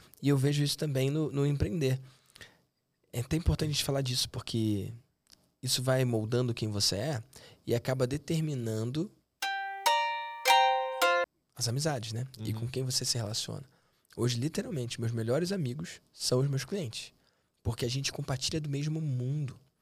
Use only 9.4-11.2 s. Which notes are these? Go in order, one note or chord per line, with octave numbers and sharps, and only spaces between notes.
G4
D5 A#5
C5 G5 A#5
F4 C5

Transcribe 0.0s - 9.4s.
E eu vejo isso também no, no empreender. É até importante a gente falar disso, porque isso vai moldando quem você é e acaba determinando